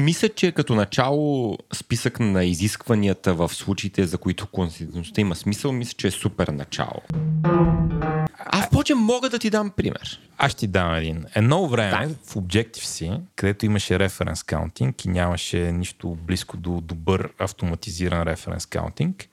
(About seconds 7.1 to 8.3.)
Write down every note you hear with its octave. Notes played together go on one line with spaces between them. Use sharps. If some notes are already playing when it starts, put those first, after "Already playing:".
Already playing: D#3
F3
E3
E3
E3
D3
D#3